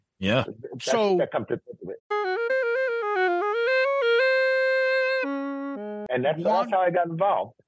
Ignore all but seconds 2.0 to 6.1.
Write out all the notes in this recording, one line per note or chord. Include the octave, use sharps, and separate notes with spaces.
G#4
F#4
A#4
C5
A#4
C5
A#4
G#4
F#4
F4
G#4
A#4
C5
C#5
A#4
C5
C#4
G#3